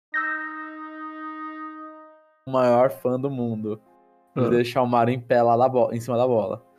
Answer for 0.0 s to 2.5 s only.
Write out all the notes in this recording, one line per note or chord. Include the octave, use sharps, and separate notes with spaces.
D#4 E6 G6 A#6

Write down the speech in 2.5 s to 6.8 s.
maior fã do mundo. De é. deixar o Mario em pé lá da bola, em cima da bola.